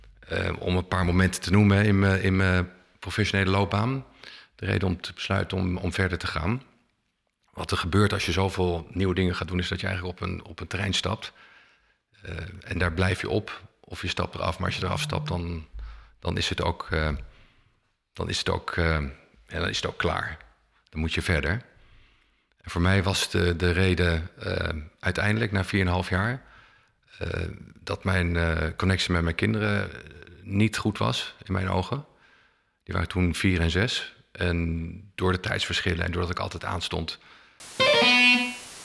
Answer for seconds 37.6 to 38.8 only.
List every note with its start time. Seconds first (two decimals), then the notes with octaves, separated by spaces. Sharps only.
37.80 C5
37.87 D5
37.94 A#4
38.01 B3